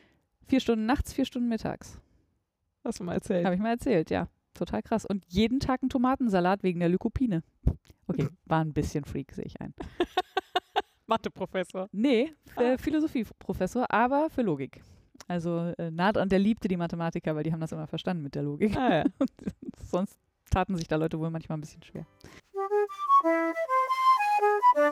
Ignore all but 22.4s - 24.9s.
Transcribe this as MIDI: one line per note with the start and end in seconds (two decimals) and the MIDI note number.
22.55 22.65 67
22.69 22.83 68
22.88 23.04 86
23.07 23.18 85
23.22 23.51 64
23.53 23.65 76
23.67 23.86 72
23.88 24.17 84
24.18 24.40 80
24.40 24.59 68
24.60 24.70 83
24.74 24.86 62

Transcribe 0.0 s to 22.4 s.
Vier Stunden nachts, vier Stunden mittags. Hast du mal erzählt. Habe ich mal erzählt, ja. Total krass. Und jeden Tag einen Tomatensalat wegen der Lykopine. Okay, war ein bisschen Freak, sehe ich ein. Mathe-Professor. Nee, Ah. Philosophieprofessor, aber für Logik. Also äh, nah dran, der liebte die Mathematiker, weil die haben das immer verstanden mit der Logik. Ah ja, Sonst taten sich da Leute wohl manchmal ein bisschen schwer.